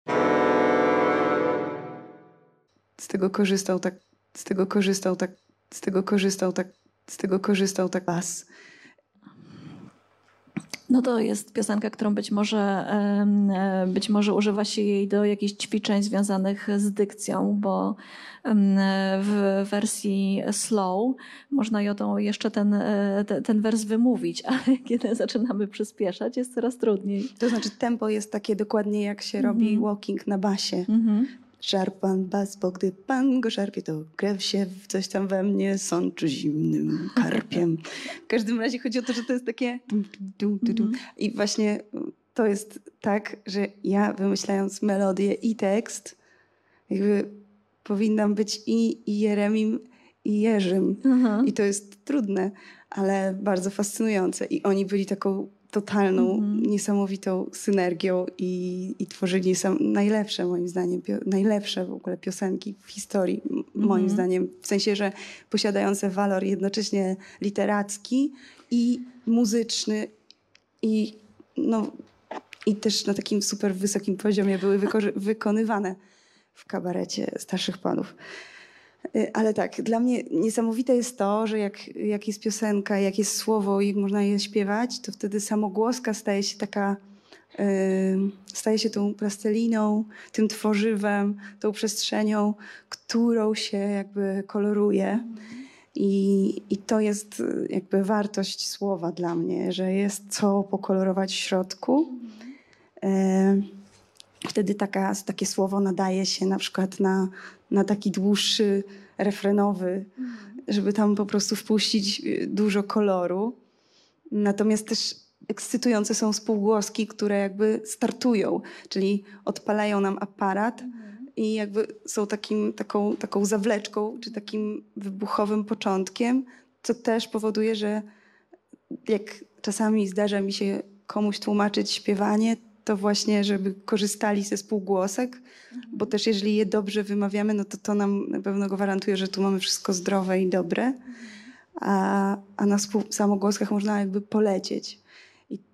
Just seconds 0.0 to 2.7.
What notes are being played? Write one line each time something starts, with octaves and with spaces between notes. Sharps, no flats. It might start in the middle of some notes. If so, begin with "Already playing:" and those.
G#2 B2 D3 E3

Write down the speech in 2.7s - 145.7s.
z tego korzystał tak z tego korzystał tak, z tego korzystał tak, z tego korzystał tak was. No to jest piosenka, którą być może, e, być może używa się jej do jakichś ćwiczeń związanych z dykcją, bo w wersji slow można ją jeszcze ten, e, ten wers wymówić, ale kiedy zaczynamy przyspieszać, jest coraz trudniej. To znaczy tempo jest takie dokładnie jak się robi mm walking na basie. Mm -hmm. Szarpan bas, bo gdy pan go szarpie, to krew się w coś tam we mnie sączy zimnym karpiem. W każdym razie chodzi o to, że to jest takie mhm. i właśnie to jest tak, że ja wymyślając melodię i tekst, jakby powinnam być i, i Jeremim, i Jerzym. I to jest trudne, ale bardzo fascynujące. I oni byli taką totalną, mm -hmm. niesamowitą synergią i, i tworzyli najlepsze moim zdaniem, najlepsze w ogóle piosenki w historii, mm -hmm. moim zdaniem. W sensie, że posiadające walor jednocześnie literacki i muzyczny i, no, i też na takim super wysokim poziomie były wykonywane w kabarecie starszych panów. Y, ale tak, dla mnie niesamowite jest to, że jak, jak jest piosenka, jak jest słowo i można je śpiewać, to wtedy samogłoska staje się taka, yy, staje się tą plasteliną, tym tworzywem, tą przestrzenią, którą się jakby koloruje. I, I to jest jakby wartość słowa dla mnie, że jest co pokolorować w środku. Yy, wtedy taka, takie słowo nadaje się na przykład na, na taki dłuższy refrenowy, żeby tam po prostu wpuścić y, dużo koloru. Natomiast też ekscytujące są spółgłoski, które jakby startują, czyli odpalają nam aparat i jakby są takim, taką, taką zawleczką, czy takim wybuchowym początkiem, co też powoduje, że jak czasami zdarza mi się komuś tłumaczyć śpiewanie, to właśnie, żeby korzystali ze spółgłosek, bo też jeżeli je dobrze wymawiamy, no to to nam na pewno gwarantuje, że tu mamy wszystko zdrowe i dobre, a, a na samogłoskach można jakby polecieć. I,